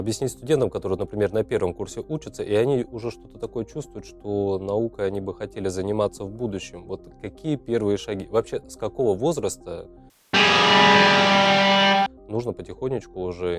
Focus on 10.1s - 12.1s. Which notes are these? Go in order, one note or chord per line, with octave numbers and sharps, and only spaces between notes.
G3 G#4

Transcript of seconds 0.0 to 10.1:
объяснить студентам, которые, например, на первом курсе учатся, и они уже что-то такое чувствуют, что наукой они бы хотели заниматься в будущем. Вот какие первые шаги? Вообще, с какого возраста